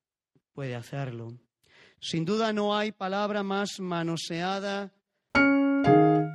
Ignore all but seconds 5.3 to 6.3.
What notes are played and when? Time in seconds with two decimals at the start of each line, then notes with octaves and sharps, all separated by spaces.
5.35 C#4 F6 C#7
5.84 D#3 G#4 F5